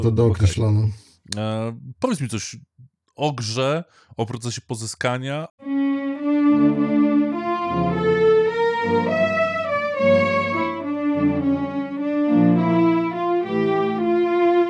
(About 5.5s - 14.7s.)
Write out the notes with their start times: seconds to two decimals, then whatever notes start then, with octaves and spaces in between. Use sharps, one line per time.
5.62 C#4
6.20 D4
6.49 D2 D3 A3
6.78 D4
7.36 F4
7.65 E2 C#3 F3
7.94 A4
8.52 A#4
8.81 G2 F3 A#3
9.10 E5
9.69 D5
9.97 G2 F3 A#3 C#5
10.54 E4
10.83 D4
11.12 F2 D3 G3
11.42 C#4
12.00 D4
12.28 A#2 F3 A#3
12.58 E4
13.15 F4
13.44 A2 E3 A3 G4
14.02 F4